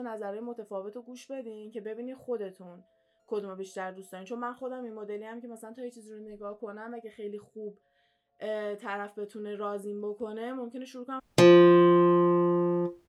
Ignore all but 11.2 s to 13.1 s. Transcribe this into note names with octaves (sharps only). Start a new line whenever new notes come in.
F3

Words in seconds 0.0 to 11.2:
نظرهای متفاوت رو گوش بدین که ببینید خودتون کدوم بیشتر دوست دارین. چون من خودم این مدلی هم که مثلا تا یه چیزی رو نگاه کنم اگه خیلی خوب طرف بتونه رازیم بکنه ممکنه شروع کنم